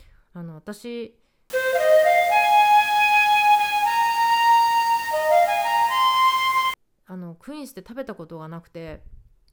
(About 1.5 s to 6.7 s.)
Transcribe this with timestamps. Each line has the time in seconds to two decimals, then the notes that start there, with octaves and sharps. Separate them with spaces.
1.53 C5
1.74 F5
1.79 D#5
2.05 F5
2.31 G#5
3.59 G#5
3.85 A#5
5.12 D#5
5.30 F5
5.47 G#5
5.64 A#5
5.90 C6
6.55 C6